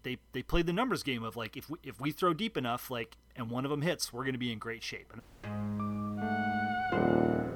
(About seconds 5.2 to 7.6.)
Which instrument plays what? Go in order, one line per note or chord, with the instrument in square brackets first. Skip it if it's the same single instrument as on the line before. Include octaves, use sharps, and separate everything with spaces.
[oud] G#2
[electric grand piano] D6
[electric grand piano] A3 [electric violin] F#5
[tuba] D#1 [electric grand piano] F2 A#2 [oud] C5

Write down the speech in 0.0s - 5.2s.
they they played the numbers game of like if we if we throw deep enough, like and one of them hits, we're going to be in great shape, and